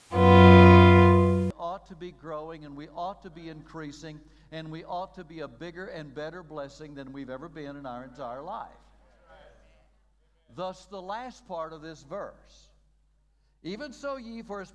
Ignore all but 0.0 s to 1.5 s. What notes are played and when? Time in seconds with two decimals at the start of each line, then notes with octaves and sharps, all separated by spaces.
0.15 F#2 B3 F4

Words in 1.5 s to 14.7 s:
ought to be growing and we ought to be increasing, and we ought to be a bigger and better blessing than we've ever been in our entire life. Thus, the last part of this verse. Even so, ye, for as